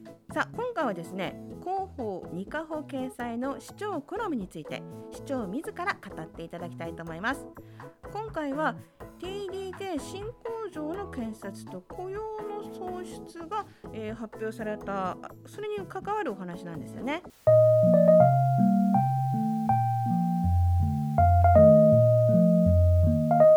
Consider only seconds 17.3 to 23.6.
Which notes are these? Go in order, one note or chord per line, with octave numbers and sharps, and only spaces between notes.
A#2 D#5
F3 A#3
D5
D#5
C3 F5
G3 A#3
C3 G5
D#3 A3
A#2 G5
F3 A#3
F2
D3 A3
F2 F5
F5
D#3 A3 D#5
A#2
F3 A3
F2
D#3 A#3
F5
D#5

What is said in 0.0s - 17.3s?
さあ今回はですね広報二カ保掲載の市長コラムについて市長自ら語っていただきたいと思います。今回は TDK 新工場の建設と雇用の創出が、えー発表されたそれに関わるお話なんですよね。